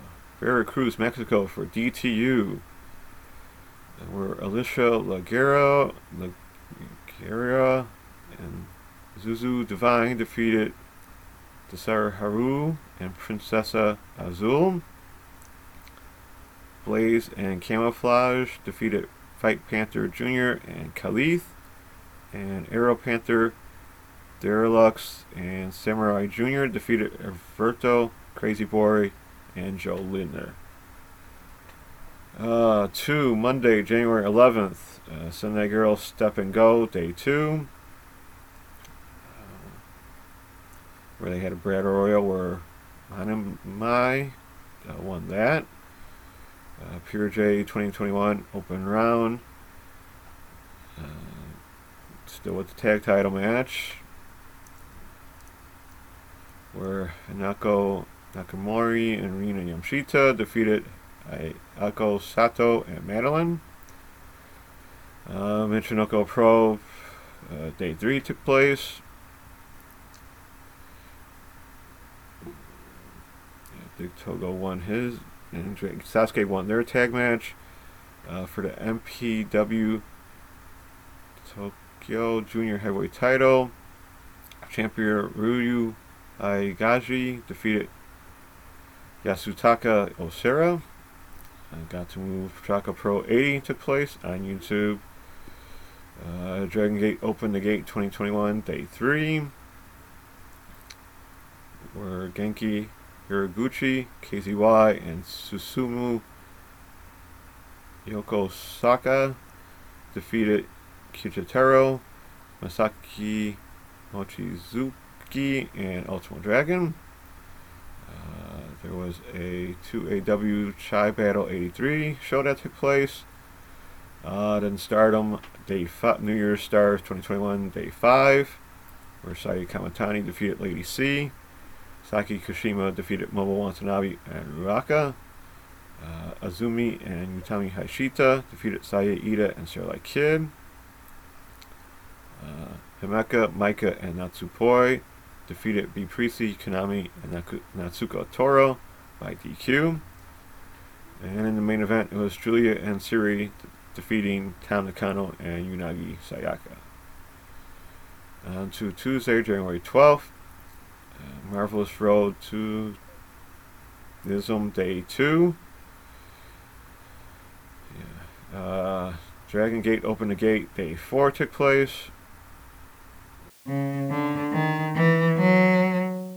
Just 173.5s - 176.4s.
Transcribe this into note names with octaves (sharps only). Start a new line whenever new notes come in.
C#3
D3
D#3
E3
F#3